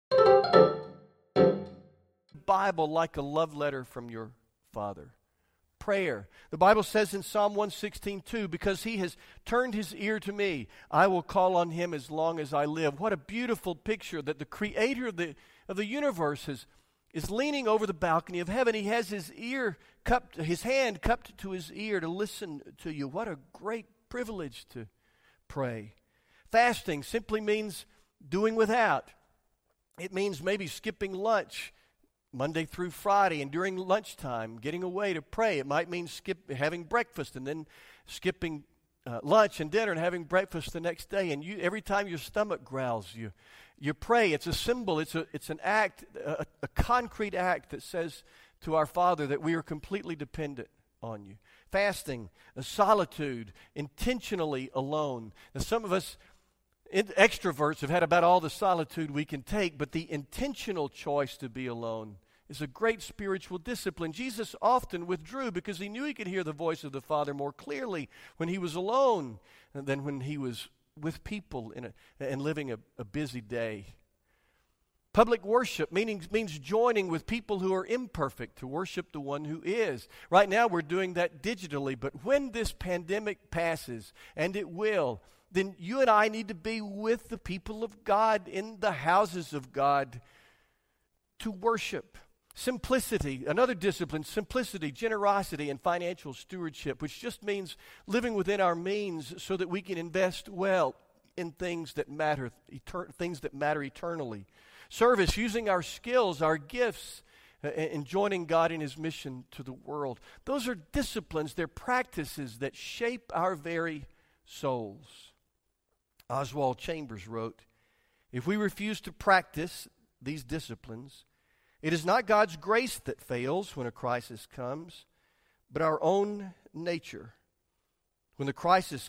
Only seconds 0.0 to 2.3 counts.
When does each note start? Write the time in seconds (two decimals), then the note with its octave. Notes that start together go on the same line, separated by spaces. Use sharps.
0.12 C5
0.18 A4
0.26 G4 C5
0.44 F5
0.53 D2 D3 F3 A4 D5
1.36 G2 D3 F3